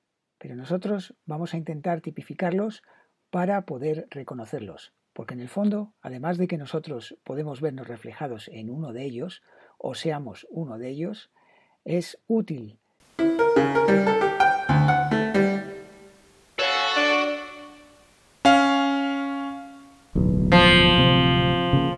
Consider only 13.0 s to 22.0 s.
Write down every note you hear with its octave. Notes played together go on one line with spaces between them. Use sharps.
E4
A#4
C#3
A#4
G3
A4
G4
G5
D2
F#5
A3
G3
F#4 A4 C#5 F5
D4 D5
C#4 F5
D1 B1 E2
F3
D1 C3 C4
C#3 A#3